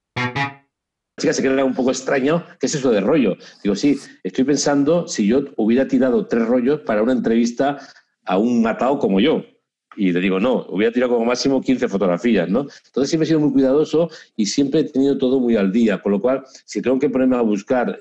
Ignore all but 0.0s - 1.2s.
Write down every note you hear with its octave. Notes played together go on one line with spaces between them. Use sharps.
B2
C#3